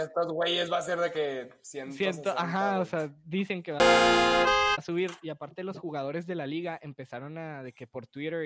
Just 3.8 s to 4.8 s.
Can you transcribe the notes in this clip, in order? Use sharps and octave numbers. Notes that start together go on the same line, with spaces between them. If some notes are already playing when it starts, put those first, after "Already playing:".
Already playing: A#2 F3 C4 F4 G#4
G#4 C5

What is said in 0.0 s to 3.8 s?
estos güeyes va a ser de que 160, Siento, ajá, o sea, dicen que va